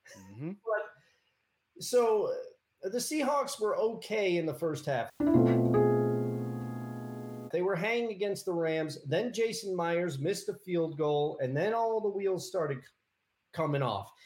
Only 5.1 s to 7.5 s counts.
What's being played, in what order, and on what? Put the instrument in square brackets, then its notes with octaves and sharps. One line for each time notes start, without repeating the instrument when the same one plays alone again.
[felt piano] D4
E4
B2 A3 C4 F4
G#4